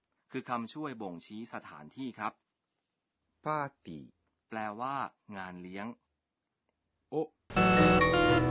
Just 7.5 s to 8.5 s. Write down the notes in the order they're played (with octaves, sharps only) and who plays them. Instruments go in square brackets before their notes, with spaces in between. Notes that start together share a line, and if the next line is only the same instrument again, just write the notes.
[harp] A1 [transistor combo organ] F#3 E6
[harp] E1 D#4 A#6
C#6 A#6 D7
[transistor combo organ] F4
[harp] B2 B3 E4